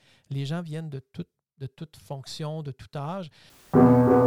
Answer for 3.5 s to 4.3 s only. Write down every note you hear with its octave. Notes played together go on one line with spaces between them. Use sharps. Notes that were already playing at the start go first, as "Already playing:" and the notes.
E2 B2 B3
B2 B3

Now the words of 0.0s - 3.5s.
les gens viennent de toutes de toute fonction, de tout âge.